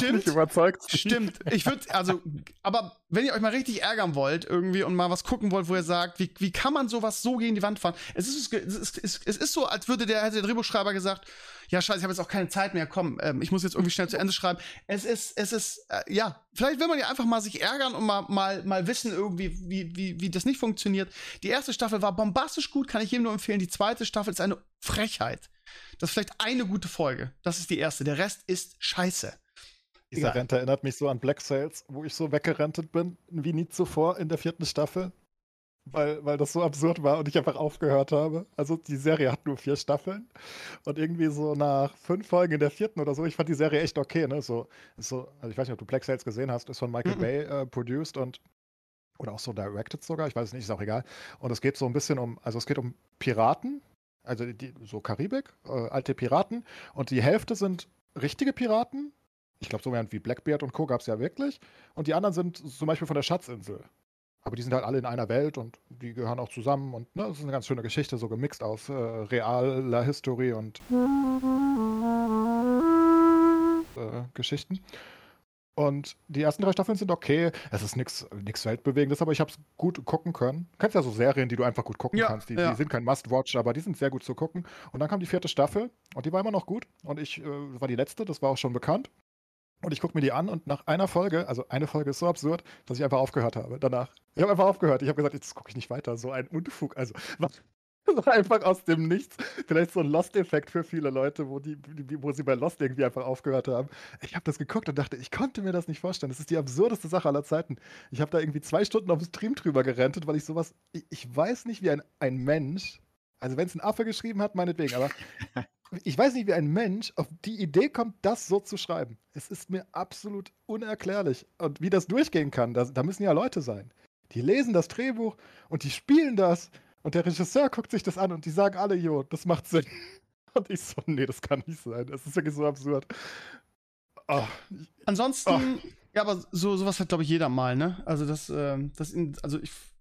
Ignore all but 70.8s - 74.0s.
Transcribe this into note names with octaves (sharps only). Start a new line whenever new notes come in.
B3
C#4
C4
C4
C#4
A3
A#3
A3
A#3
B3
E4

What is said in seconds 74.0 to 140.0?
äh, Geschichten. Und die ersten drei Staffeln sind okay. Es ist nichts Weltbewegendes, aber ich habe es gut gucken können. Du kennst ja so Serien, die du einfach gut gucken ja, kannst. Die, ja. die, sind kein Must-Watch, aber die sind sehr gut zu gucken. Und dann kam die vierte Staffel und die war immer noch gut. Und ich äh, war die letzte, das war auch schon bekannt. Und ich gucke mir die an und nach einer Folge, also eine Folge ist so absurd, dass ich einfach aufgehört habe. Danach. Ich habe einfach aufgehört. Ich habe gesagt, jetzt gucke ich nicht weiter. So ein Unfug. Also, was, einfach aus dem Nichts. Vielleicht so ein Lost-Effekt für viele Leute, wo, die, wo sie bei Lost irgendwie einfach aufgehört haben. Ich habe das geguckt und dachte, ich konnte mir das nicht vorstellen. Das ist die absurdeste Sache aller Zeiten. Ich habe da irgendwie zwei Stunden auf dem Stream drüber gerentet, weil ich sowas. Ich, ich weiß nicht, wie ein, ein Mensch. Also, wenn es ein Affe geschrieben hat, meinetwegen, aber ich weiß nicht, wie ein Mensch auf die Idee kommt, das so zu schreiben. Es ist mir absolut unerklärlich. Und wie das durchgehen kann, da, da müssen ja Leute sein. Die lesen das Drehbuch und die spielen das und der Regisseur guckt sich das an und die sagen alle, jo, das macht Sinn. Und ich so, nee, das kann nicht sein. Das ist wirklich so absurd. Oh. Ansonsten, oh. ja, aber so sowas hat, glaube ich, jeder mal, ne? Also das, ähm, das in, also ich